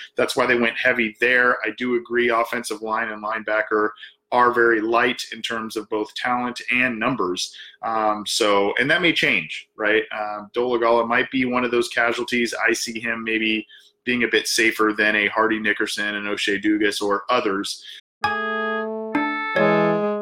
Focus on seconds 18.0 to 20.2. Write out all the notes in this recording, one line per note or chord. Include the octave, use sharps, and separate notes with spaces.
A3 G#4 G#5 D6 G#6
D4 A4
E3 G#3 C#5